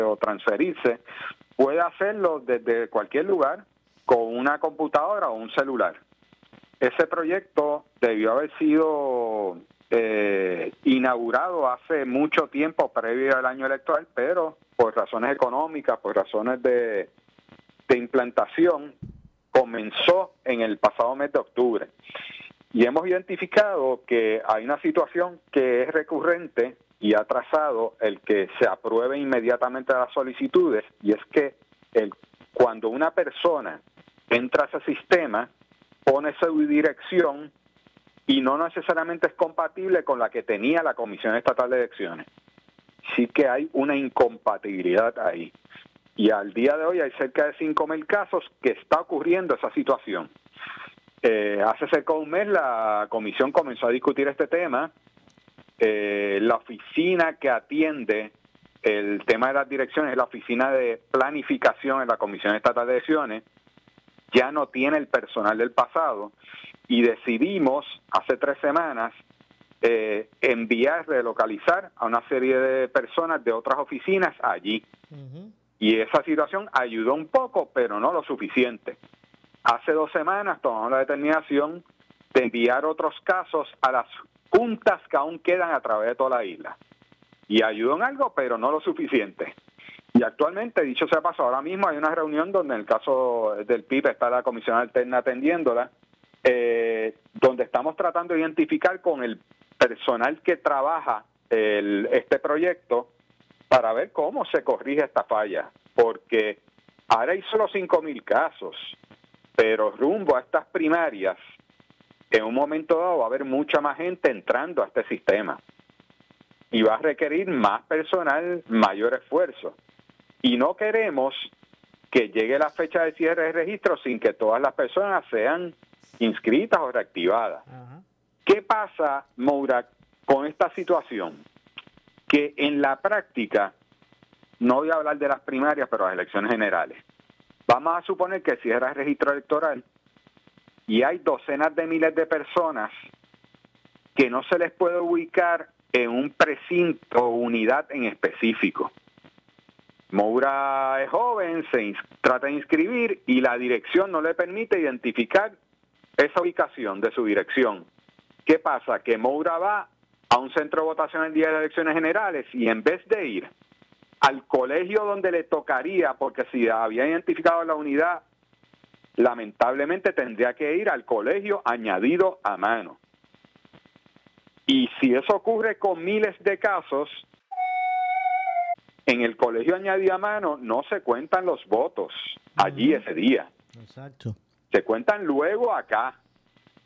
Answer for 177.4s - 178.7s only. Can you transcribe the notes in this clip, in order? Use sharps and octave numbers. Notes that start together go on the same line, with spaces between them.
G5
F#5
F5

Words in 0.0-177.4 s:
o transferirse pueda hacerlo desde cualquier lugar con una computadora o un celular. Ese proyecto debió haber sido eh, inaugurado hace mucho tiempo previo al año electoral, pero por razones económicas, por razones de, de implantación, comenzó en el pasado mes de octubre. Y hemos identificado que hay una situación que es recurrente y ha trazado el que se apruebe inmediatamente las solicitudes, y es que el, cuando una persona entra a ese sistema, pone su dirección y no necesariamente es compatible con la que tenía la Comisión Estatal de Elecciones. Sí que hay una incompatibilidad ahí. Y al día de hoy hay cerca de 5.000 casos que está ocurriendo esa situación. Eh, hace cerca de un mes la comisión comenzó a discutir este tema. Eh, la oficina que atiende el tema de las direcciones es la oficina de planificación en la Comisión Estatal de Elecciones. Ya no tiene el personal del pasado y decidimos hace tres semanas eh, enviar, relocalizar a una serie de personas de otras oficinas allí. Y esa situación ayudó un poco, pero no lo suficiente. Hace dos semanas tomamos la determinación de enviar otros casos a las juntas que aún quedan a través de toda la isla. Y ayudó en algo, pero no lo suficiente. Y actualmente, dicho sea paso, ahora mismo hay una reunión donde en el caso del PIB está la comisión alterna atendiéndola eh, donde estamos tratando de identificar con el personal que trabaja el, este proyecto para ver cómo se corrige esta falla, porque ahora hay solo 5.000 casos, pero rumbo a estas primarias, en un momento dado va a haber mucha más gente entrando a este sistema y va a requerir más personal, mayor esfuerzo. Y no queremos que llegue la fecha de cierre de registro sin que todas las personas sean inscritas o reactivadas. ¿Qué pasa, Moura, con esta situación? Que en la práctica, no voy a hablar de las primarias, pero las elecciones generales. Vamos a suponer que cierra el registro electoral y hay docenas de miles de personas que no se les puede ubicar en un precinto o unidad en específico. Moura es joven, se trata de inscribir y la dirección no le permite identificar esa ubicación de su dirección. ¿Qué pasa? Que Moura va a un centro de votación el día de las elecciones generales y en vez de ir al colegio donde le tocaría, porque si había identificado la unidad, lamentablemente tendría que ir al colegio añadido a mano. Y si eso ocurre con miles de casos,